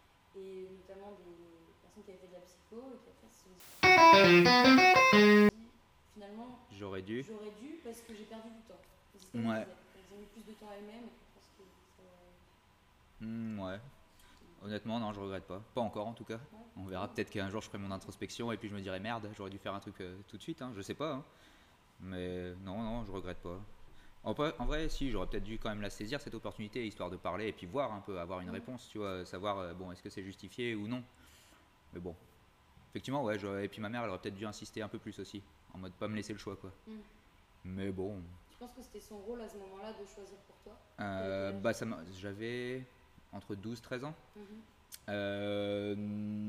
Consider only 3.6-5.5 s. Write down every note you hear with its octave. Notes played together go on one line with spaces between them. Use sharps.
F#4
E4
G3
F3
B3
C4
F#4
C5
G#3